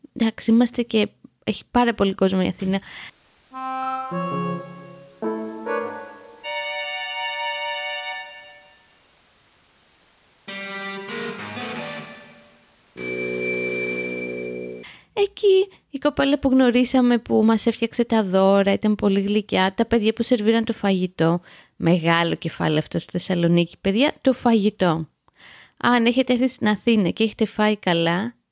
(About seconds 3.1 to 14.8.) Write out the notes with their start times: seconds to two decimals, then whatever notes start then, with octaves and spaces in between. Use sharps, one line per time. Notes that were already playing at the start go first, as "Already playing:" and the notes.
3.54 C4
3.83 E6
4.11 F3 C#5
4.31 C#3 F3
5.22 A3 E4 A4
5.66 D4 A#4 B4 C#5
5.79 G#2
6.43 D5 F#5 A#5
10.48 G3
11.09 G#3 A#3
11.39 G#2
11.56 A3 B3
11.75 D#2 D5
12.98 B1 D7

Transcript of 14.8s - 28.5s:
Εκεί η κοπέλα που γνωρίσαμε που μας έφτιαξε τα δώρα ήταν πολύ γλυκιά. Τα παιδιά που σερβίραν το φαγητό. Μεγάλο κεφάλαιο αυτό στη Θεσσαλονίκη. Παιδιά, το φαγητό. Αν έχετε έρθει στην Αθήνα και έχετε φάει καλά,